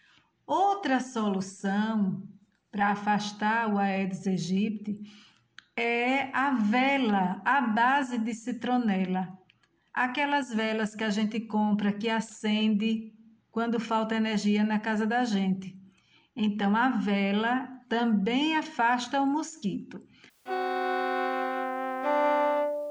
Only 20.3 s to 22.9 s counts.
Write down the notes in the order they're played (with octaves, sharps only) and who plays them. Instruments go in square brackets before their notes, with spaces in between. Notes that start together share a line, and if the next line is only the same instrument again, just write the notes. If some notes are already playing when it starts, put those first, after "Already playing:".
[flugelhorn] C4 [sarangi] F#4
[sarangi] D4